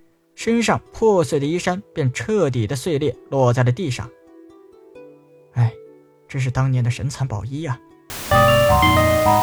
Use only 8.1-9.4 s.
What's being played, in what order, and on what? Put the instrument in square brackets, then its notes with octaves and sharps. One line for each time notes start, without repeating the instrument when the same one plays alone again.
[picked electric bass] G1 B2 G#3 [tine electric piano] D5 [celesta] G5 D#6
[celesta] C#6 E6 F7
[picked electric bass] C#2 G2 [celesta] F#5 A#5 C6
[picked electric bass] F2 A#2 [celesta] D#4 D5 [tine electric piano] C6
[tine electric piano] D#5
[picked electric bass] G#2 [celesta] F#5 A#5 B5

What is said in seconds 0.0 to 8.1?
身上破碎的衣衫便彻底的碎裂，落在了地上。哎。这是当年的神蚕宝衣呀！